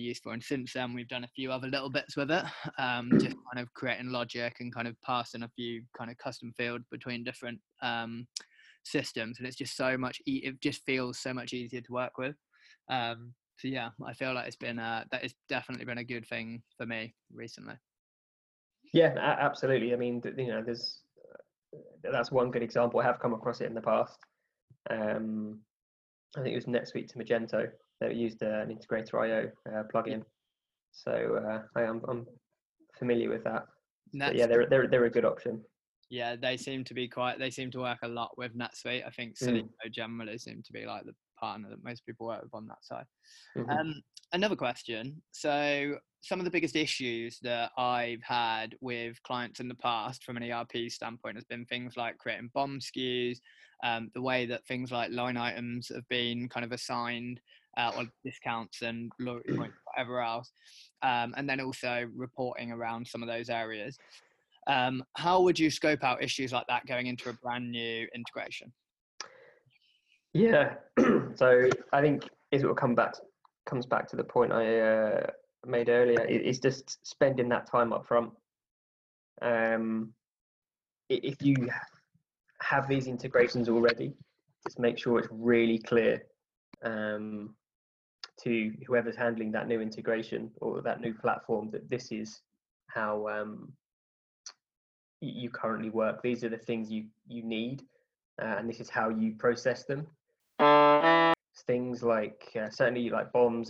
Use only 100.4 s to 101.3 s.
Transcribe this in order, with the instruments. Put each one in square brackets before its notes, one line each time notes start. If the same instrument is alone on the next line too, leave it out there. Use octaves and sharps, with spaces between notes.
[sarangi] D3
E3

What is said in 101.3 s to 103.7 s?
Things like uh, certainly like BOMs